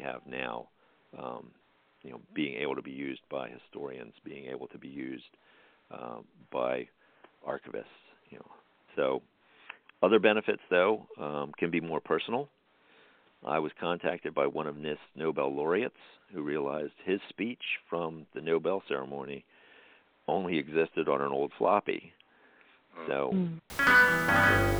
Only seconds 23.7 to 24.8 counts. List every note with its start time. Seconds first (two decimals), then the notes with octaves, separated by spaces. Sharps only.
23.79 C#4
23.87 G3 B3
24.08 E3
24.28 G2 C#4
24.36 B3
24.43 C#4
24.48 G1